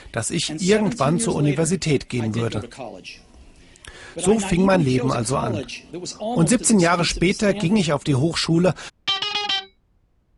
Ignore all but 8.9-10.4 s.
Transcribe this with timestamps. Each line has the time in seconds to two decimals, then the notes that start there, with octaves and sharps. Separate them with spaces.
9.09 G4
9.23 G#4
9.35 G#4
9.50 G4